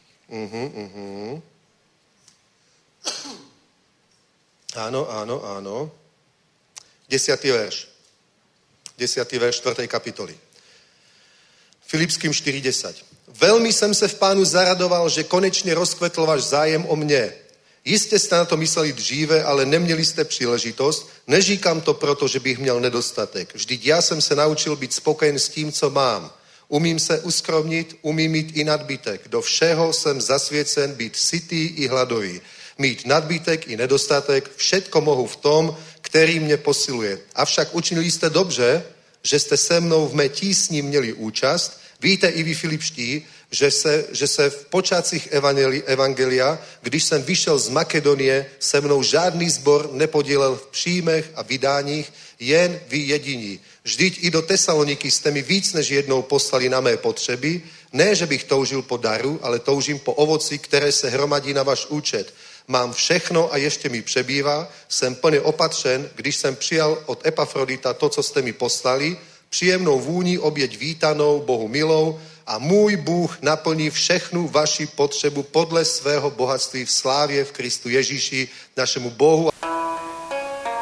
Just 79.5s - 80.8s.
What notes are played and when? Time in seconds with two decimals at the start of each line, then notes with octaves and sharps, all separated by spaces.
79.63 E3
79.97 E3
80.31 C#4
80.65 A#3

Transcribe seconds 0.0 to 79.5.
Uh-huh, uh-huh. Áno, áno, áno. Desiatý verš. Desiatý verš 4. kapitoly. Filipským 4.10. Veľmi jsem se v pánu zaradoval, že konečne rozkvetl váš zájem o mne. Jistě jste na to mysleli dříve, ale neměli jste příležitost. Neříkám to proto, že bych měl nedostatek. Vždyť já jsem se naučil být spokojen s tím, co mám. Umím se uskromnit, umím mít i nadbytek. Do všeho jsem zasvěcen být sytý i hladový. Mít nadbytek i nedostatek, všetko mohu v tom, který mě posiluje. Avšak učinili jste dobře, že jste se mnou v mé tísni měli účast. Víte i vy, Filipští, že se, že se v počátcích evangelia, když jsem vyšel z Makedonie, se mnou žádný zbor nepodílel v příjmech a vydáních, jen vy jediní. Vždyť i do Tesaloniky jste mi víc než jednou poslali na mé potřeby, ne, že bych toužil po daru, ale toužím po ovoci, které se hromadí na váš účet. Mám všechno a ještě mi přebývá, jsem plně opatřen, když jsem přijal od Epafrodita to, co jste mi poslali, příjemnou vůni oběť vítanou, Bohu milou, a můj Bůh naplní všechnu vaši potřebu podle svého bohatství v slávě v Kristu Ježíši, našemu Bohu